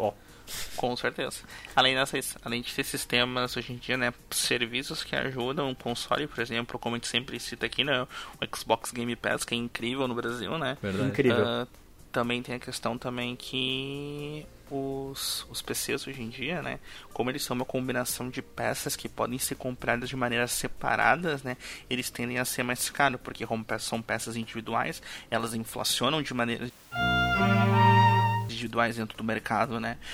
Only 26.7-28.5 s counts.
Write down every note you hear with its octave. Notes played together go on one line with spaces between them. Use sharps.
B1 F5
A2 G3
A#5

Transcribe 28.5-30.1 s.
individuais dentro do mercado, né?